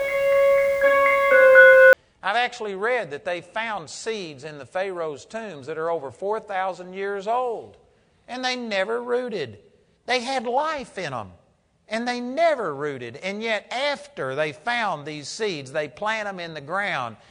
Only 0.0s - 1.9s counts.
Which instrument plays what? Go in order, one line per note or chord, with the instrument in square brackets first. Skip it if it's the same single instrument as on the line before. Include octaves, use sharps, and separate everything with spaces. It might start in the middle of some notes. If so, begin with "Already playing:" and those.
Already playing: [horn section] C#5
[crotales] C7
C7
C7
[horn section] C#5 [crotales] G#6
[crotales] C7
[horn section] C5 [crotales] F#6
[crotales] F#6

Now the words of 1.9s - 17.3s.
I've actually read that they found seeds in the Pharaoh's tombs that are over 4,000 years old, and they never rooted. They had life in them, and they never rooted. And yet, after they found these seeds, they plant them in the ground